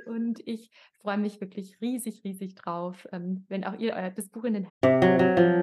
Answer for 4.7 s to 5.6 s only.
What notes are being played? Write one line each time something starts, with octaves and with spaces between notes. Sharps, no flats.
C3
F#3
F#3
F3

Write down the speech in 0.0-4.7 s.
Und ich freue mich wirklich riesig, riesig drauf, ähm, wenn auch ihr euer das Buch in den